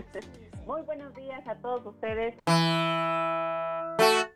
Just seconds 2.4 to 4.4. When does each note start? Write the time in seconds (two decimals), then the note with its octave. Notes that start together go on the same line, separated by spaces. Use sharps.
2.47 E3
3.99 A3 F#4